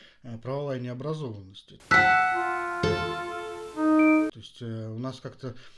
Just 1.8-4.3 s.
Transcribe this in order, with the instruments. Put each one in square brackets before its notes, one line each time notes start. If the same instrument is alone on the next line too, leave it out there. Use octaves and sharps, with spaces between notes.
[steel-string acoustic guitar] F#5 A5 [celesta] E6 F#6 B6
[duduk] F4
[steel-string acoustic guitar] A4
[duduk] D#4
[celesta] D7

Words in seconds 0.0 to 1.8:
э, правовая необразованность.